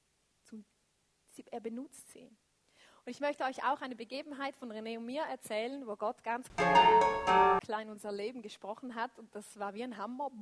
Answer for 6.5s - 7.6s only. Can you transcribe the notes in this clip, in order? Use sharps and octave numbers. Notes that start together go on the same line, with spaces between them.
F3 G#4 C#5
A2 F#3 A3 A4 A#5
C#5
F#3 G3 A3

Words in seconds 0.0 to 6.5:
Zum, er benutzt sie. Und ich möchte euch auch eine Begebenheit von René und mir erzählen, wo Gott ganz